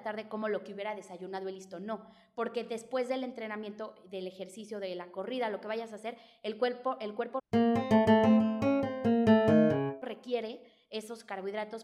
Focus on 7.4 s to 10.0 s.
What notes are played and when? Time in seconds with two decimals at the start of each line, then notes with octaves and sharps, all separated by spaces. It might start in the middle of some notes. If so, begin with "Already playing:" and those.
7.53 A#3
7.75 C4
7.91 A3
8.07 A3
8.24 C4
8.40 C4
8.62 C#4
8.83 C4
9.04 A#3
9.27 A3
9.48 D#3
9.70 C#3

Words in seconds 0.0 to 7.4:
tarde como lo que hubiera desayunado y listo. No, porque después del entrenamiento, del ejercicio, de la corrida, lo que vayas a hacer, el cuerpo, el cuerpo